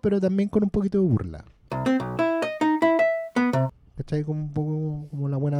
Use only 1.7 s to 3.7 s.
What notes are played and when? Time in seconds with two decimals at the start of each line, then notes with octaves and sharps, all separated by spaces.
1.71 C2
1.86 C4
2.00 B1
2.19 E4
2.42 D#5
2.61 D#4
2.82 E4
2.99 E5
3.36 B3
3.53 C3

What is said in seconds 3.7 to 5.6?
¿cachai? como un poco como la buena